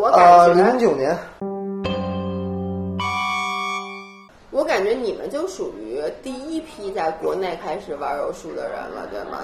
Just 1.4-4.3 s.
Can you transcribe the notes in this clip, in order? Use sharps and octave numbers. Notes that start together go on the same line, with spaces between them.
G3
F#2 C5
F#5 B5 C#6 D6